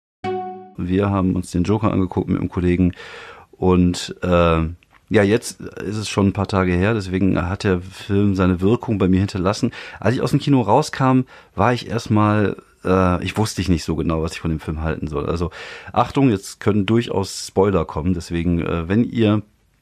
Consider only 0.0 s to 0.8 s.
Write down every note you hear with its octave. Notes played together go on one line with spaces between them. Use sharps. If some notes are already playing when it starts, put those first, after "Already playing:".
F#4